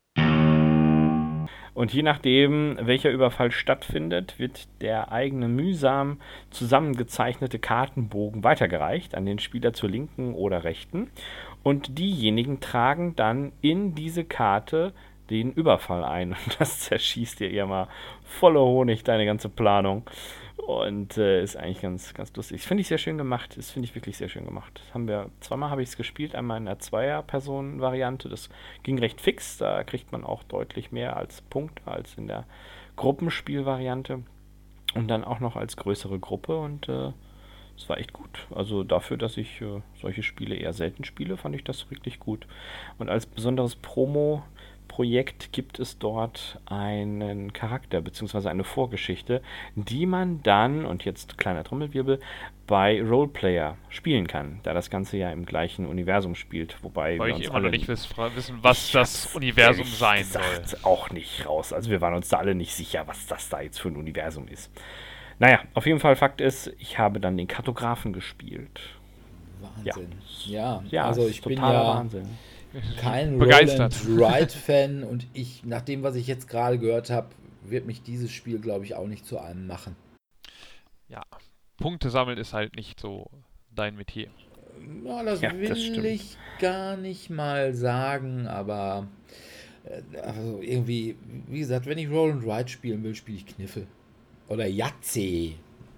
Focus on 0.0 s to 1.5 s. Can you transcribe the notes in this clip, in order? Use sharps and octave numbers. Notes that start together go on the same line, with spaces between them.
D#2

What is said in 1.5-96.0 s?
Und je nachdem, welcher Überfall stattfindet, wird der eigene mühsam zusammengezeichnete Kartenbogen weitergereicht an den Spieler zur linken oder rechten. Und diejenigen tragen dann in diese Karte den Überfall ein. Und das zerschießt dir eher mal voller Honig deine ganze Planung. Und äh, ist eigentlich ganz, ganz lustig. Das finde ich sehr schön gemacht. Das finde ich wirklich sehr schön gemacht. Das haben wir, zweimal habe ich es gespielt, einmal in einer Zweier-Personen-Variante. Das ging recht fix. Da kriegt man auch deutlich mehr als Punkt als in der Gruppenspielvariante. Und dann auch noch als größere Gruppe. Und äh, es war echt gut. Also dafür, dass ich äh, solche Spiele eher selten spiele, fand ich das wirklich gut. Und als besonderes Promo Projekt gibt es dort einen Charakter bzw. eine Vorgeschichte, die man dann, und jetzt kleiner Trommelwirbel, bei Roleplayer spielen kann, da das Ganze ja im gleichen Universum spielt. Wobei Weil wir ich uns immer alle noch nicht wiss, wissen, was Ich das Universum sein gesagt soll. auch nicht raus. Also wir waren uns da alle nicht sicher, was das da jetzt für ein Universum ist. Naja, auf jeden Fall Fakt ist, ich habe dann den Kartografen gespielt. Wahnsinn. Ja, Ja, also ist ich bin totaler ja Wahnsinn. Kein Begeistert. Roland Wright-Fan und ich, nach dem, was ich jetzt gerade gehört habe, wird mich dieses Spiel, glaube ich, auch nicht zu einem machen. Ja, Punkte sammeln ist halt nicht so dein Metier. Ja, das Ja, das will stimmt. ich gar nicht mal sagen, aber äh, also irgendwie, wie gesagt, wenn ich Roll and Ride spielen will, spiele ich Kniffel. Oder Yahtzee.